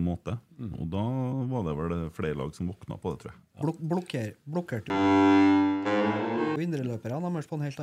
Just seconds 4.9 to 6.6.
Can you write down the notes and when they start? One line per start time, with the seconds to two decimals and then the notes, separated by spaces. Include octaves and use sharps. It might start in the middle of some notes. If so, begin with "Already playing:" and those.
Already playing: G2
5.84 G#2
6.02 A2
6.20 A#2
6.37 D#3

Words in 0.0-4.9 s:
måte. Og da var det vel flere lag som våkna på det, tror jeg. Blok blokker, blokkerte